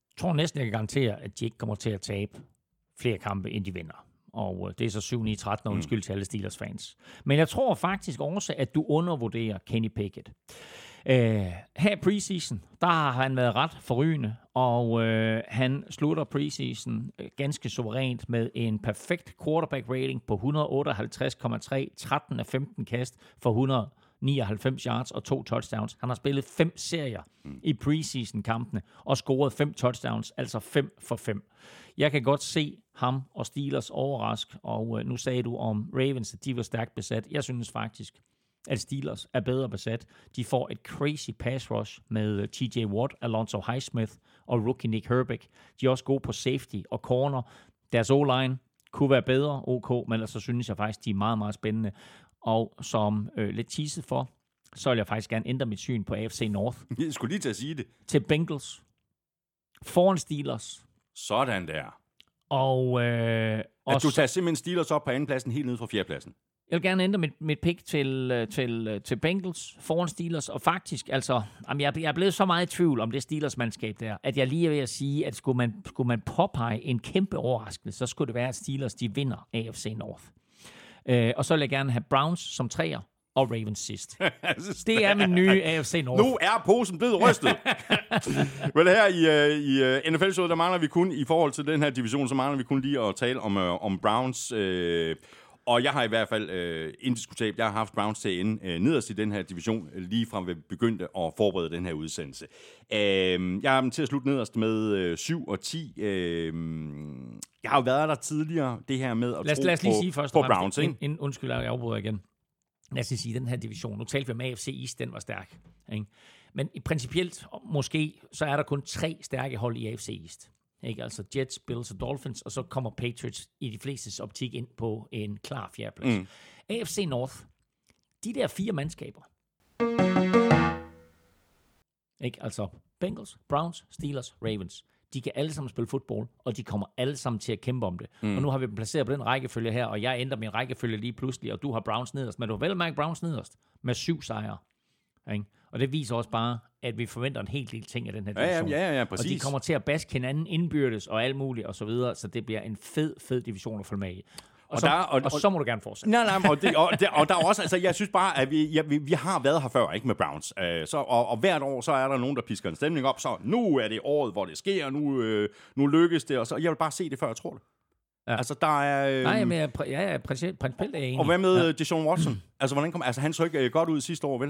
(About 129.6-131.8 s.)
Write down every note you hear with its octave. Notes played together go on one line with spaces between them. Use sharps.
A#3
F#3
F#3
A#3
E2